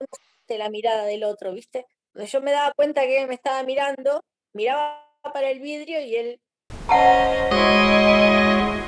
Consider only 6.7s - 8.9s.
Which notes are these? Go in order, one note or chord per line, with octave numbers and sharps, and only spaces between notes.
C#4 C5 D#5 F#5 A5 A#5
G#3 E4 F#4 C#5 D#5 G#5 C6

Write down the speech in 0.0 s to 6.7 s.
de la mirada del otro, ¿viste? Cuando yo me daba cuenta que me estaba mirando, miraba para el vidrio y él